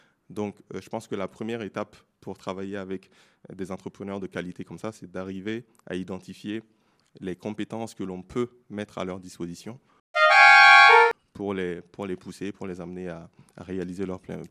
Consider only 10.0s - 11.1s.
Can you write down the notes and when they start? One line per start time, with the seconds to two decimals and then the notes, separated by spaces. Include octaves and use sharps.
10.15 D#5 F5
10.30 F5 G5 G#5 C#6
10.89 A4 A#4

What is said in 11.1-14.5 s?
pour les, pour les pousser, pour les amener à, réaliser leur plein.